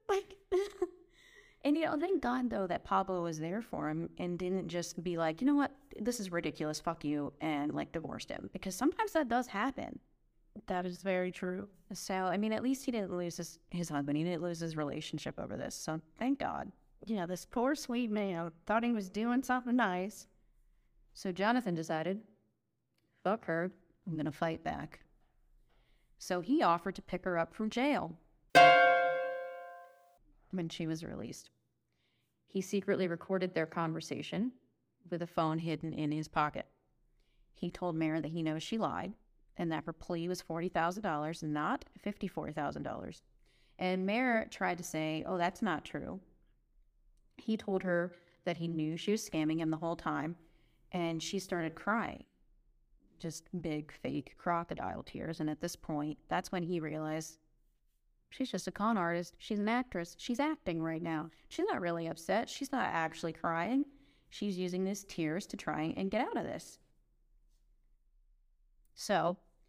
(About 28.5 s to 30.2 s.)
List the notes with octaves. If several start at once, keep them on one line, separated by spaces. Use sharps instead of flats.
C5 C#5 F5